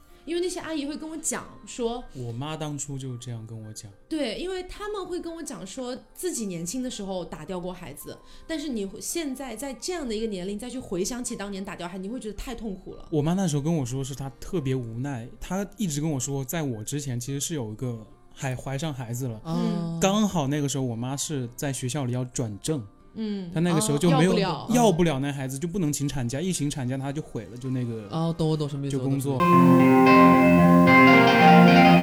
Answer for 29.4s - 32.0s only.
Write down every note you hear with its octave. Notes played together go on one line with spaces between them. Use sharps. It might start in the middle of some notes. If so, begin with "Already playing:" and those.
Already playing: F3 C5
C3
C3
F2 C5
F2
F2
C3 C5
F5
A#3
G5
F3 D#5
F5
F2 G5
F5
D#5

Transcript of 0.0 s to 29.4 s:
因为那些阿姨会跟我讲说，我妈当初就这样跟我讲，对，因为他们会跟我讲说自己年轻的时候打掉过孩子，但是你会现在在这样的一个年龄再去回想起当年打掉孩子，你会觉得太痛苦了。我妈那时候跟我说是她特别无奈，她一直跟我说，在我之前其实是有一个还怀上孩子了，嗯，刚好那个时候我妈是在学校里要转正，嗯，他那个时候就没有要不了。那孩子就不能请产假，一请产假他就毁了，就那个，哦，懂我懂什么意思，就工作。